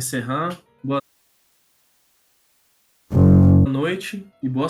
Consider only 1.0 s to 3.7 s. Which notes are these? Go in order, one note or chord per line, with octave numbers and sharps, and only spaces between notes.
F#1